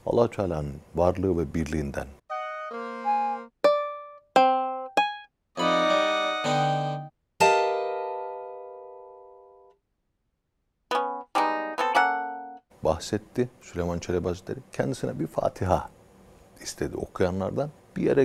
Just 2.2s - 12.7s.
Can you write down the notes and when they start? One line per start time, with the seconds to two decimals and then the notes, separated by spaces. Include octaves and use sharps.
2.30 D#5 F#5
2.71 A#3 C5
3.04 G#5
3.64 D5
4.36 C4
4.97 G#5
5.58 F2 D#4 D5 D#5 F#5 B5
5.90 G3
6.44 D3 B3 D#4 G5
7.40 G4 A#4 B4 D#5 F5 A5
10.91 B3 C#4
11.35 G3 G#3 B3 D#4
11.78 B3 C4 A4
11.95 A#3 C#4 A4 F#5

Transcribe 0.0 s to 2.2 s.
allah Teala'nın varlığı ve birliğinden